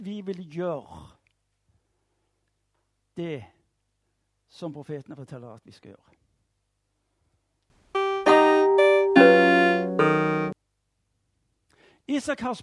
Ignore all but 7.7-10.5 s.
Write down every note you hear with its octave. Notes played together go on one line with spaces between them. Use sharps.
G4
D#4 G4 D#5 F#5 A#5 D#6
D5
F#3 C#4 F4 B4
D#3 A4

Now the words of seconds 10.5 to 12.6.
Isakars